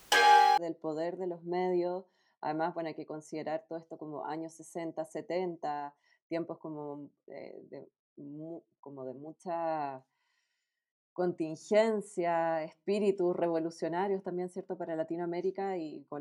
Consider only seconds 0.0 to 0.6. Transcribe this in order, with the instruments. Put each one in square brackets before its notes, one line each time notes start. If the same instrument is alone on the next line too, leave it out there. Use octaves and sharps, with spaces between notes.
[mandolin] A#3 D#4 G4 G#5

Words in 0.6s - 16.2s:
del poder de los medios. Además, bueno, hay que considerar todo esto como años 60, 70, tiempos como eh, de como de mucha contingencia, espíritus revolucionarios también, ¿cierto?, para Latinoamérica y